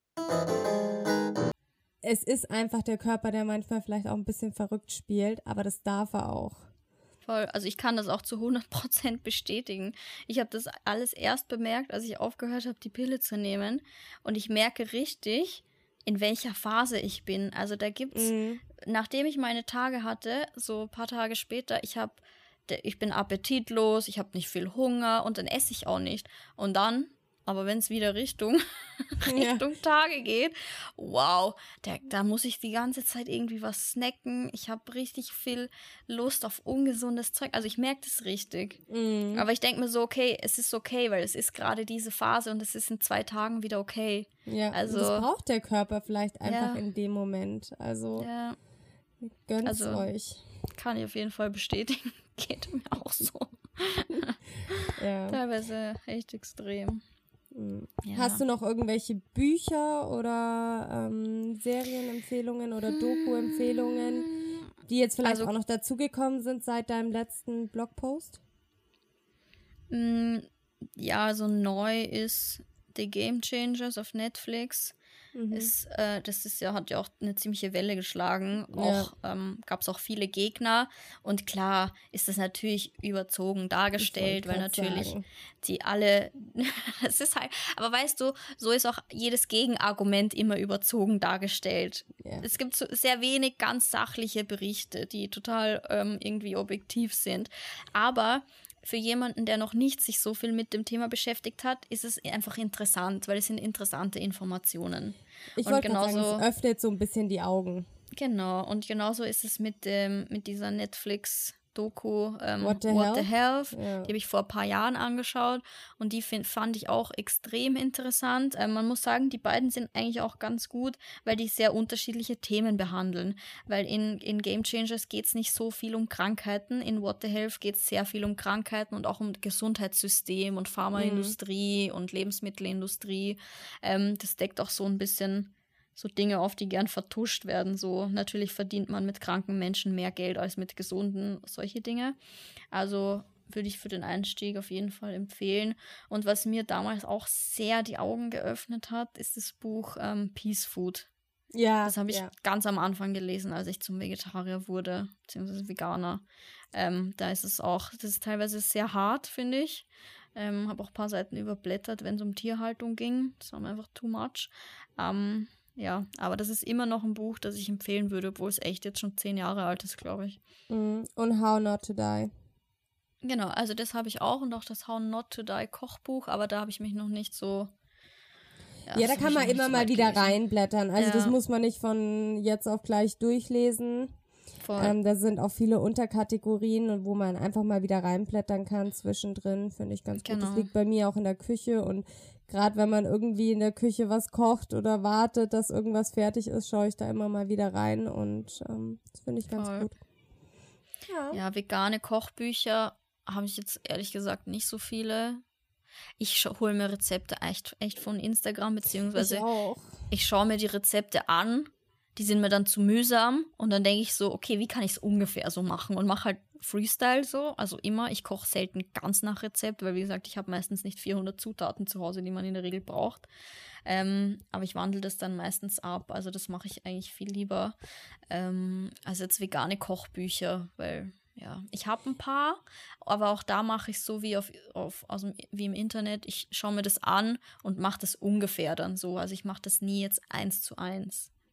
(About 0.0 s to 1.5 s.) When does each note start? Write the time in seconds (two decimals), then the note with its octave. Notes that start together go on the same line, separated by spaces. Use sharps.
0.17 E4
0.29 F#2 E3 F3 E4 D#5
0.47 G2 F3 A3 C4
0.64 F3 G3 G#3
1.05 D#3 G#3 B4 G#5 A#5
1.36 B1 E2 G2 A#2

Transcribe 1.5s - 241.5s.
Es ist einfach der Körper, der manchmal vielleicht auch ein bisschen verrückt spielt, aber das darf er auch. Voll. Also ich kann das auch zu 100% bestätigen. Ich habe das alles erst bemerkt, als ich aufgehört habe, die Pille zu nehmen. Und ich merke richtig, in welcher Phase ich bin. Also da gibt's, mhm. nachdem ich meine Tage hatte, so paar Tage später, ich habe, ich bin appetitlos, ich habe nicht viel Hunger und dann esse ich auch nicht. Und dann aber wenn es wieder Richtung, Richtung ja. Tage geht, wow, da, da muss ich die ganze Zeit irgendwie was snacken. Ich habe richtig viel Lust auf ungesundes Zeug. Also ich merke das richtig. Mm. Aber ich denke mir so, okay, es ist okay, weil es ist gerade diese Phase und es ist in zwei Tagen wieder okay. Ja, also das braucht der Körper vielleicht einfach ja. in dem Moment. Also ja. gönnt's also, euch. Kann ich auf jeden Fall bestätigen. Geht mir auch so. ja. Teilweise echt extrem. Ja. Hast du noch irgendwelche Bücher oder ähm, Serienempfehlungen oder Doku-Empfehlungen, die jetzt vielleicht also, auch noch dazugekommen sind seit deinem letzten Blogpost? Mm, ja, so neu ist The Game Changers auf Netflix. Mhm. Ist, äh, das ist ja, hat ja auch eine ziemliche Welle geschlagen. Ja. Auch ähm, gab es auch viele Gegner. Und klar ist das natürlich überzogen dargestellt, weil natürlich sagen. die alle, das ist halt, aber weißt du, so ist auch jedes Gegenargument immer überzogen dargestellt. Ja. Es gibt so sehr wenig ganz sachliche Berichte, die total ähm, irgendwie objektiv sind. Aber für jemanden, der noch nicht sich so viel mit dem Thema beschäftigt hat, ist es einfach interessant, weil es sind interessante Informationen. Ich wollte genauso sagen, es öffnet so ein bisschen die Augen. Genau, und genauso ist es mit dem mit dieser Netflix Doku ähm, What the What the Health. Ja. Die habe ich vor ein paar Jahren angeschaut und die find, fand ich auch extrem interessant. Ähm, man muss sagen, die beiden sind eigentlich auch ganz gut, weil die sehr unterschiedliche Themen behandeln. Weil in, in Game Changers geht's nicht so viel um Krankheiten, in What the Health geht's sehr viel um Krankheiten und auch um Gesundheitssystem und Pharmaindustrie mhm. und Lebensmittelindustrie. Ähm, das deckt auch so ein bisschen so Dinge auf, die gern vertuscht werden. So natürlich verdient man mit kranken Menschen mehr Geld als mit gesunden, solche Dinge. Also würde ich für den Einstieg auf jeden Fall empfehlen. Und was mir damals auch sehr die Augen geöffnet hat, ist das Buch ähm, Peace Food. Ja. Das habe ich ja. ganz am Anfang gelesen, als ich zum Vegetarier wurde, beziehungsweise Veganer. Ähm, da ist es auch, das ist teilweise sehr hart, finde ich. Ähm, habe auch ein paar Seiten überblättert, wenn es um Tierhaltung ging. Das war mir einfach too much. Ähm, ja, aber das ist immer noch ein Buch, das ich empfehlen würde, obwohl es echt jetzt schon zehn Jahre alt ist, glaube ich. Mm, und How Not to Die. Genau, also das habe ich auch und auch das How Not to Die Kochbuch, aber da habe ich mich noch nicht so. Ja, ja da kann man immer so mal wieder gelesen. reinblättern. Also ja. das muss man nicht von jetzt auf gleich durchlesen. Ähm, da sind auch viele Unterkategorien wo man einfach mal wieder reinblättern kann zwischendrin, finde ich ganz genau. gut. Das liegt bei mir auch in der Küche und gerade wenn man irgendwie in der Küche was kocht oder wartet, dass irgendwas fertig ist, schaue ich da immer mal wieder rein und ähm, das finde ich ganz Voll. gut. Ja. ja, vegane Kochbücher habe ich jetzt ehrlich gesagt nicht so viele. Ich hole mir Rezepte echt, echt von Instagram, beziehungsweise ich, ich schaue mir die Rezepte an die sind mir dann zu mühsam und dann denke ich so, okay, wie kann ich es ungefähr so machen und mache halt Freestyle so, also immer. Ich koche selten ganz nach Rezept, weil wie gesagt, ich habe meistens nicht 400 Zutaten zu Hause, die man in der Regel braucht. Ähm, aber ich wandle das dann meistens ab, also das mache ich eigentlich viel lieber ähm, als jetzt vegane Kochbücher, weil ja, ich habe ein paar, aber auch da mache ich so wie auf, auf aus dem, wie im Internet. Ich schaue mir das an und mache das ungefähr dann so. Also ich mache das nie jetzt eins zu eins.